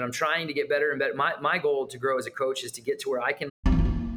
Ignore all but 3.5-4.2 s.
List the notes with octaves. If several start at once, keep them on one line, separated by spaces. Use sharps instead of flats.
D4
E3
F4
A#3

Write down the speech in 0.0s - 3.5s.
And I'm trying to get better and better. My, my goal to grow as a coach is to get to where I can